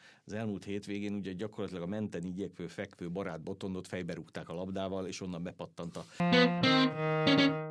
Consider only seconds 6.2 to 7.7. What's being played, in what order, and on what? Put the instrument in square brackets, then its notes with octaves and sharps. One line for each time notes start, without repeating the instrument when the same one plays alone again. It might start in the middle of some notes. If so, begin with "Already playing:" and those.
Already playing: [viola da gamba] F3
[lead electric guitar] B3
[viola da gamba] D#3 [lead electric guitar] C4
[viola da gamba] D#3
[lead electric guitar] C#4
C#4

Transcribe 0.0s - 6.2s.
az elmúlt hétvégén ugye gyakorlatilag a menten igyekvő, fekvő barát botondot fejbe rúgták a labdával, és onnan bepattant a